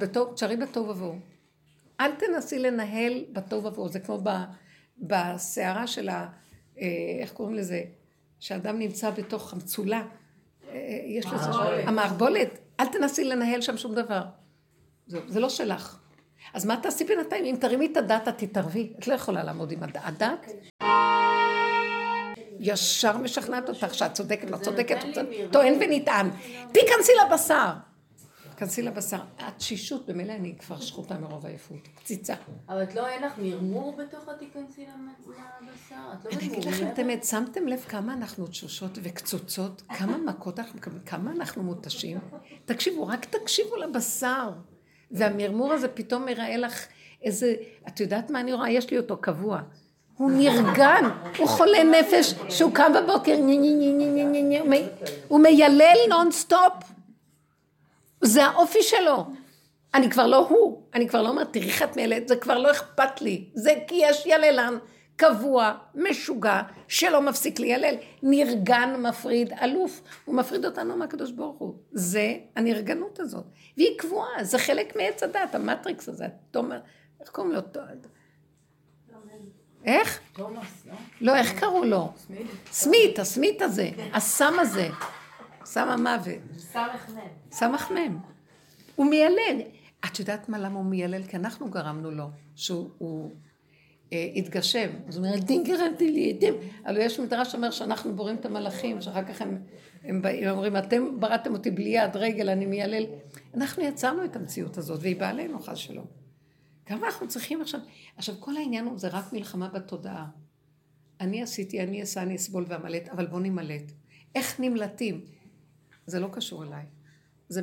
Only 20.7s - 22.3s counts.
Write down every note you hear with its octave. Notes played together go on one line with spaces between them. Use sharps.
G#3 G#4 A#4 A5 A#5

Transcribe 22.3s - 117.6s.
ישר משכנעת אותך שאת צודקת, לא צודקת, טוען ונטען. תיכנסי לבשר. תיכנסי לבשר. התשישות, במילא אני כבר שחוטה מרוב עייפות. קציצה. אבל את לא, אין לך מרמור בתוך התיכנסי לבשר? את לא אני אגיד לכם את האמת, שמתם לב כמה אנחנו תשושות וקצוצות? כמה מכות אנחנו מקבלים? כמה אנחנו מותשים? תקשיבו, רק תקשיבו לבשר. והמרמור הזה פתאום מראה לך איזה, את יודעת מה אני רואה? יש לי אותו קבוע. הוא נרגן, הוא חולה נפש, שהוא קם בבוקר, הוא מיילל נונסטופ. זה האופי שלו. אני כבר לא הוא, אני כבר לא אומרת, תראי איך את מייללת, זה כבר לא אכפת לי. זה כי יש יללן קבוע, משוגע, שלא מפסיק לילל. נרגן, מפריד, אלוף. הוא מפריד אותנו מהקדוש ברוך הוא. זה הנרגנות הזאת. והיא קבועה, זה חלק מעץ הדת, המטריקס הזה. תומר, איך קוראים לו? איך? תומאס, לא? לא, איך קראו לו? סמית, הסמית הזה, הסם הזה. סם המוות. סמך מם. הוא מיילל. את יודעת מה, למה הוא מיילל? כי אנחנו גרמנו לו, שהוא אה, התגשם. אז הוא אומר, דין גרמתי לי, דין. אבל יש מדרש שאומר שאנחנו בורים את המלאכים, שאחר כך הם, הם, הם אומרים, אתם בראתם אותי בלי יד רגל, אני מיילל. אנחנו יצרנו את המציאות הזאת, והיא באה עלינו, חס שלום. כמה אנחנו צריכים עכשיו, עכשיו כל העניין הוא, זה רק מלחמה בתודעה. אני עשיתי, אני אעשה, אני אסבול ואמלט, אבל בוא נמלט. איך נמלטים? זה לא קשור אליי. זה